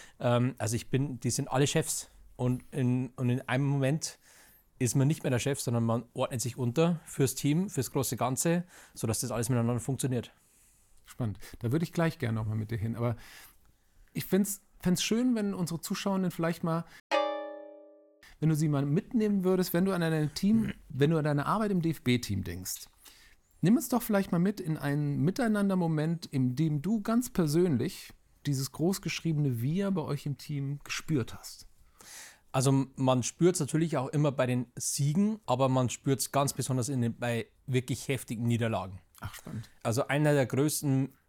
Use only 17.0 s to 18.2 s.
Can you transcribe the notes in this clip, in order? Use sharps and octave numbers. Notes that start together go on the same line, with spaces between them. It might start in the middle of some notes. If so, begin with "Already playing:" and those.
D#4 G#4 C#5 D5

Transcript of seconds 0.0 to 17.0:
Ähm, also ich bin, die sind alle Chefs. Und in, und in einem Moment ist man nicht mehr der Chef, sondern man ordnet sich unter fürs Team, fürs große Ganze, sodass das alles miteinander funktioniert. Spannend. Da würde ich gleich gerne nochmal mit dir hin. Aber ich finde es fände es schön, wenn unsere Zuschauerinnen vielleicht mal,